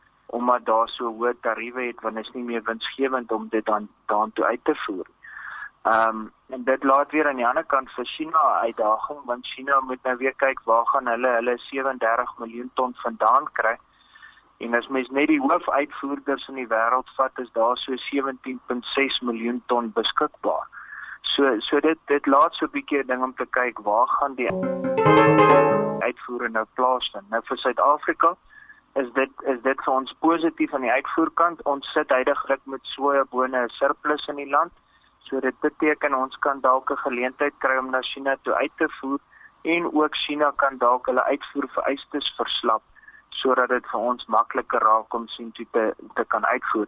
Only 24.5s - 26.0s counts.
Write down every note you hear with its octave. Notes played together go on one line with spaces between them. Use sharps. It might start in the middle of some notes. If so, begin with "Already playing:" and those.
Already playing: F#3
C4
C4
A4
D#3 G#4 C5
A4 C#5
D#3
G#4 C5
C#4 F#4 A4
G#3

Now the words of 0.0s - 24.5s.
omdat daar so hoë tariewe het want dit is nie meer winsgewend om dit dan daartoe uit te voer. Ehm um, en dit laat weer aan die ander kant vir China 'n uitdaging want China moet nou weer kyk waar gaan hulle hulle 37 miljoen ton vandaan kry. En as mens net die hoofuitvoerders in die wêreld vat, is daar so 17.6 miljoen ton beskikbaar. So so dit dit laat so 'n bietjie ding om te kyk waar gaan die